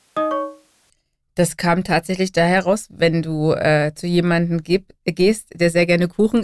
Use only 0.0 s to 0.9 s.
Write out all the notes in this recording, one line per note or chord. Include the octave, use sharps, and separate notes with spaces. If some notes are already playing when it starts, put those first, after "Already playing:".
D#4 D#5 D#6
C#5 C#6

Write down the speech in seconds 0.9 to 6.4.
Das kam tatsächlich daher raus, wenn du äh, zu jemandem gehst, der sehr gerne Kuchen